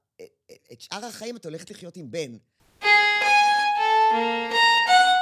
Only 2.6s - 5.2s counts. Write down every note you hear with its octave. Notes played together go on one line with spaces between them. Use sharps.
G#4
G#5
A4
A#3
A#5
F#5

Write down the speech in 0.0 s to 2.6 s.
אה, אה, את שאר החיים את הולכת לחיות עם בן.